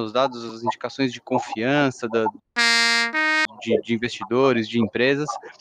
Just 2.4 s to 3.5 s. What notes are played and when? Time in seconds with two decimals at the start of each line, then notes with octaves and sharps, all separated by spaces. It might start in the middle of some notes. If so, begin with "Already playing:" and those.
2.58 A#3
3.14 D#4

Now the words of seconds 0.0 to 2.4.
Os dados, as indicações de confiança da,